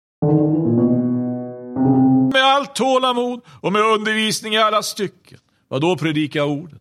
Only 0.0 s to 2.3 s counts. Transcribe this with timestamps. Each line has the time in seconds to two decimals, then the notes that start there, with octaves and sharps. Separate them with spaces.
0.22 D3
0.28 D#3
0.40 D#3
0.53 E3
0.65 A#2
0.78 B2
1.76 C3
1.84 C#3
1.93 C3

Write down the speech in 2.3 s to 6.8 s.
med allt tålamod och med undervisning i alla stycken. Vad då predika ordet?